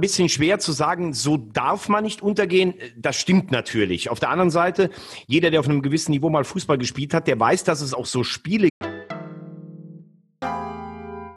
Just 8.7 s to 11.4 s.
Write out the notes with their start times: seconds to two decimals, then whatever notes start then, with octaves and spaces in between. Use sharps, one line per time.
8.81 G2 G3 E4 G#4 B4 A6
9.10 D#3 F3 G#3 E5
10.42 E2 A3 C4 G4 G#4 F5 G5 B5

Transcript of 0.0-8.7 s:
bisschen schwer zu sagen, so darf man nicht untergehen. Das stimmt natürlich. Auf der anderen Seite, jeder, der auf einem gewissen Niveau mal Fußball gespielt hat, der weiß, dass es auch so Spiele